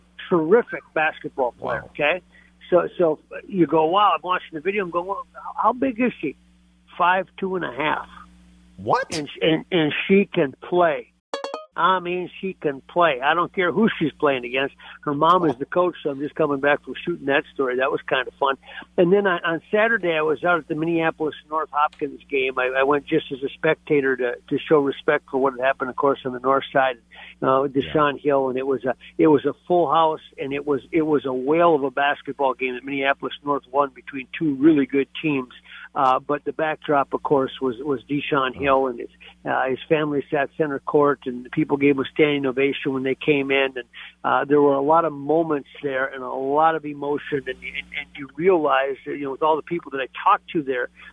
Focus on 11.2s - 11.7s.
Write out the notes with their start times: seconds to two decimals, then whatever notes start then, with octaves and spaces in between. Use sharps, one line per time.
11.34 C#5
11.44 C#5
11.54 D#5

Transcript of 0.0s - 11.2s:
terrific basketball player. Okay, so so you go, wow. I'm watching the video. I'm going, well, how- how big is she? Five two and a half What? and and and she can play.